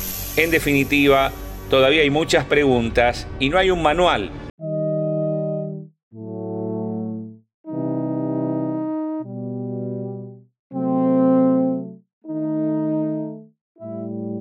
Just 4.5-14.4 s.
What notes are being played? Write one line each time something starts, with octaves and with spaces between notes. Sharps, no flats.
D#3 G3 D#5
A2 F#3 A3
C3 E3 G3 D#4
B2 G3
C3 F#3 A3 C4
D#3 A3 D#4
A2 G3 E4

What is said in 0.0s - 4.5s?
En definitiva, todavía hay muchas preguntas y no hay un manual